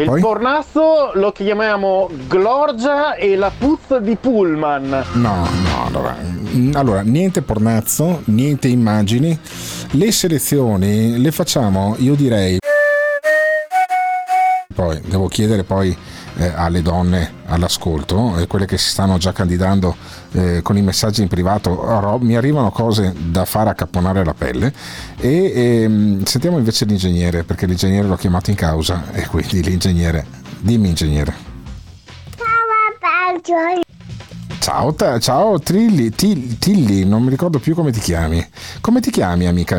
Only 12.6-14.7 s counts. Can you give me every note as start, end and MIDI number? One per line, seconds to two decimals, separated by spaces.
12.64 13.17 74
13.24 13.59 75
13.72 13.84 78
13.90 14.18 78
14.29 14.55 78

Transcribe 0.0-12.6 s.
poi? pornazzo lo chiamiamo Glorgia e la puzza di Pullman. No, no, allora, mm, allora, niente pornazzo, niente immagini. Le selezioni le facciamo, io direi